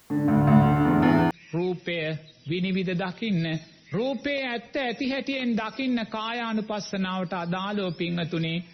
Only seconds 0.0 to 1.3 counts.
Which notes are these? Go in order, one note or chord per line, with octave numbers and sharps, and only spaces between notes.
D3
D2
D2
D3
E2
E2